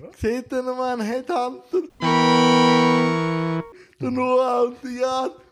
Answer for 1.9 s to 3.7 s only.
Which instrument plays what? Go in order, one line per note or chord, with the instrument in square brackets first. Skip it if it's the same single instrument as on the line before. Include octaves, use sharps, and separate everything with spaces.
[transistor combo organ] E3 [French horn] B3 [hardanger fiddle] A#4 C#6 [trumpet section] G5 B5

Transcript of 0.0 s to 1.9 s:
sieht dann mal ein Headhunter,